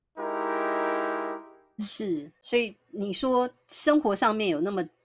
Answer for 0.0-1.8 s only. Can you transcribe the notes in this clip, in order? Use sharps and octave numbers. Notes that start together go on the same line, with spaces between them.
G#3 D#4 E4 G4 A#4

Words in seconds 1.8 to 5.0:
是，所以你说生活上面有那么